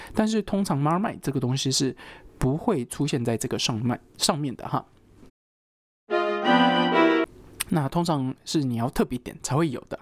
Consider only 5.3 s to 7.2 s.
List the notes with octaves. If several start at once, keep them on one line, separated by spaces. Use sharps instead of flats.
G#3 F4 D#5
F3 B3 C4 D4 G5 B5
E4 F#4 G4 A#4 B4